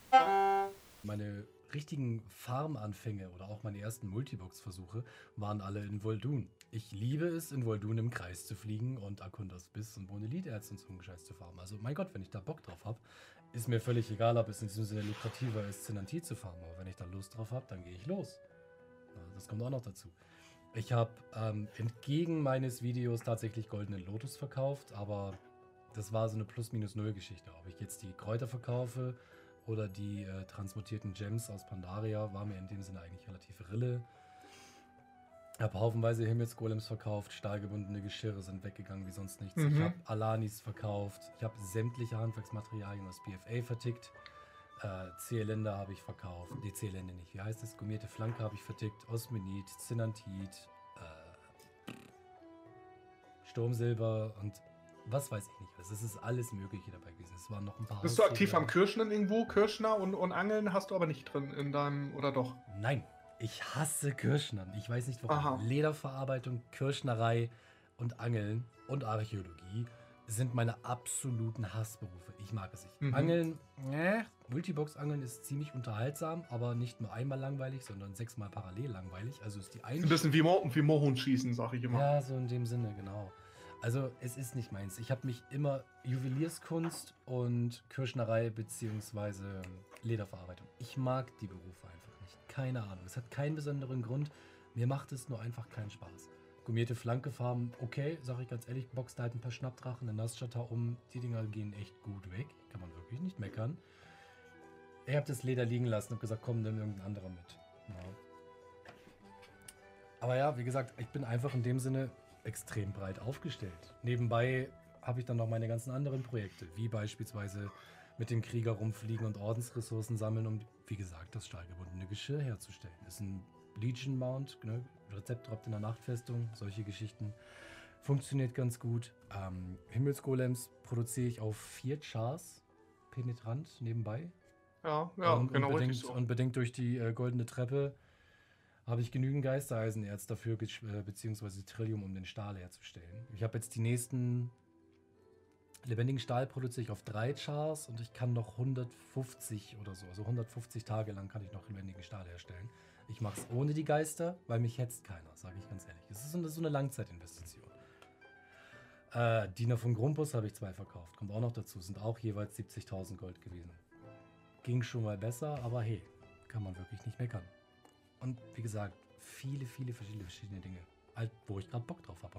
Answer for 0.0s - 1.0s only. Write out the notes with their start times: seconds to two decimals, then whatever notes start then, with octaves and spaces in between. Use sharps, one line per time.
0.12 C4
0.19 E3
0.25 G3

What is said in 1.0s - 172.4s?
meine richtigen Farmanfänge oder auch meine ersten Multibox-Versuche waren alle in Voldun. Ich liebe es, in Voldun im Kreis zu fliegen und Akundas Biss und Boneliterz und so einen Scheiß zu farmen. Also, mein Gott, wenn ich da Bock drauf habe, ist mir völlig egal, ob es in diesem Sinne lukrativer ist, Zenantit zu farmen. Aber wenn ich da Lust drauf habe, dann gehe ich los. Das kommt auch noch dazu. Ich habe ähm, entgegen meines Videos tatsächlich goldenen Lotus verkauft, aber das war so eine Plus-Minus-Null-Geschichte. Ob ich jetzt die Kräuter verkaufe oder die äh, transmutierten Gems aus Pandaria war mir in dem Sinne eigentlich relativ rille. Ich habe haufenweise Himmelsgolems verkauft, stahlgebundene Geschirre sind weggegangen wie sonst nichts. Mhm. Ich habe Alanis verkauft, ich habe sämtliche Handwerksmaterialien aus BFA vertickt. Äh, C-Länder habe ich verkauft, die C-Länder nicht, wie heißt es? Gummierte Flanke habe ich vertickt, Osminit, Zinantit, äh, Sturmsilber und was weiß ich nicht. Es ist alles Mögliche dabei gewesen. Es waren noch ein paar. Bist du aktiv am Kirschnen irgendwo? Kirschner und, und Angeln hast du aber nicht drin in deinem, oder doch? Nein, ich hasse Kirschnern. Ich weiß nicht warum. Aha. Lederverarbeitung, Kirschnerei und Angeln und Archäologie sind meine absoluten Hassberufe. Ich mag es nicht. Mhm. Angeln, äh, Multibox-Angeln ist ziemlich unterhaltsam, aber nicht nur einmal langweilig, sondern sechsmal parallel langweilig. Also ist die eine. Ein bisschen wie, Mo wie Mohun schießen, sag ich immer. Ja, so in dem Sinne, genau. Also es ist nicht meins. Ich habe mich immer Juwelierskunst und Kirschnerei bzw. Lederverarbeitung. Ich mag die Berufe einfach nicht. Keine Ahnung. Es hat keinen besonderen Grund. Mir macht es nur einfach keinen Spaß. Gummierte Flankefarben, okay, sage ich ganz ehrlich, boxt halt ein paar Schnappdrachen in Naschatter um. Die Dinger gehen echt gut weg. Kann man wirklich nicht meckern. Ich habe das Leder liegen lassen und gesagt, komm, nimm irgendein anderer mit. Ja. Aber ja, wie gesagt, ich bin einfach in dem Sinne extrem breit aufgestellt. Nebenbei habe ich dann noch meine ganzen anderen Projekte, wie beispielsweise mit dem Krieger rumfliegen und Ordensressourcen sammeln, um, wie gesagt, das stahlgebundene Geschirr herzustellen. Das ist ein Legion Mount, ne? Rezept droppt in der Nachtfestung, solche Geschichten. Funktioniert ganz gut. Ähm, Himmelsgolems produziere ich auf vier Chars penetrant nebenbei. Ja, ja, und, genau. Bedingt, so. und bedingt durch die äh, goldene Treppe habe ich genügend Geistereisenerz dafür, äh, beziehungsweise Trillium, um den Stahl herzustellen. Ich habe jetzt die nächsten Lebendigen Stahl produziere ich auf drei Chars und ich kann noch 150 oder so, also 150 Tage lang kann ich noch lebendigen Stahl herstellen. Ich mache es ohne die Geister, weil mich hetzt keiner, sage ich ganz ehrlich. Es ist so eine, Langzeitinvestition. Äh, Diener von Grumpus habe ich zwei verkauft, kommt auch noch dazu, sind auch jeweils 70.000 Gold gewesen. Ging schon mal besser, aber hey, kann man wirklich nicht meckern. Und wie gesagt, viele, viele verschiedene, verschiedene Dinge. Halt, wo ich gerade Bock drauf habe.